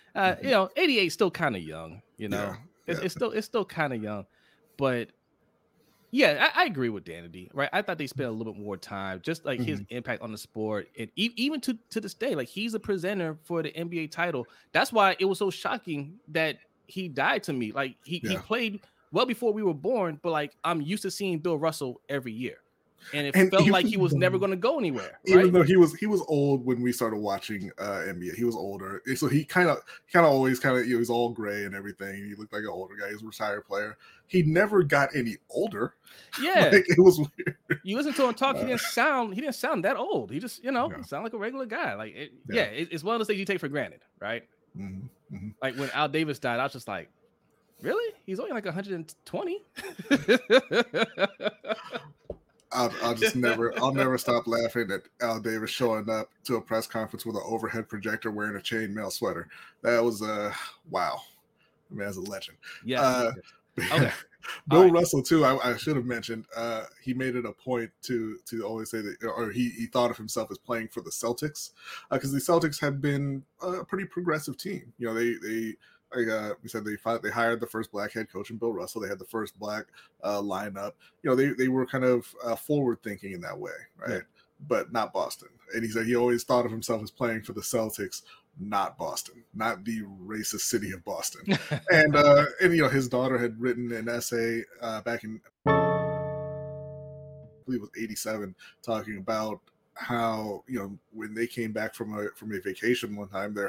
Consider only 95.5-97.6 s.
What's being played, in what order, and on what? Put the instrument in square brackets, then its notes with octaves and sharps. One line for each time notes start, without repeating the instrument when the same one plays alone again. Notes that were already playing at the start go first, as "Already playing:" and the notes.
[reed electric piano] F2 C#3 A4 D#5 C#6 A6